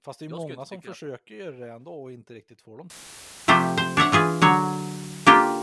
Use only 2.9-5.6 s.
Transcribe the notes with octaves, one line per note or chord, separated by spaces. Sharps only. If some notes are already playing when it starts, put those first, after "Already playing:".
C3 F3 A3 G4 C5
C5
D4 C#5 E5 F#5
E3 F4 G#4 B4
D3 F#3 C#5
A#3 D4 F4 G4 A4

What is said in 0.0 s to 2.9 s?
Fast det är många inte som försöker göra det ändå och inte riktigt får dem